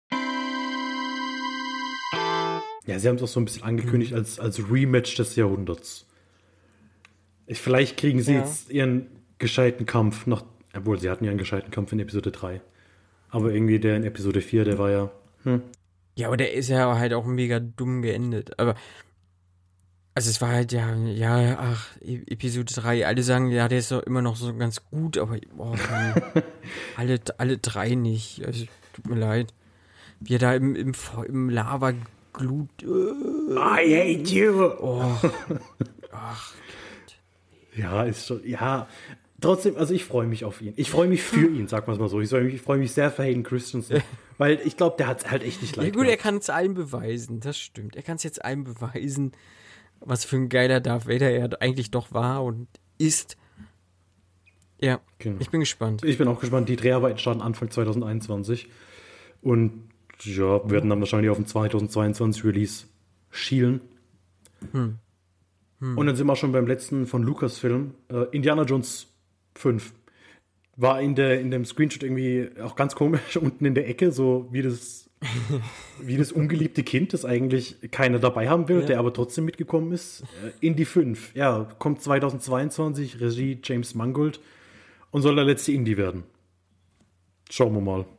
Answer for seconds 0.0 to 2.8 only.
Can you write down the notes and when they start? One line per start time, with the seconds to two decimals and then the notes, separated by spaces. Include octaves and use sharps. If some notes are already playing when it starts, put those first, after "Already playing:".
0.12 C4 D4 E4 B5 C6 G6
2.13 E3 G4 A4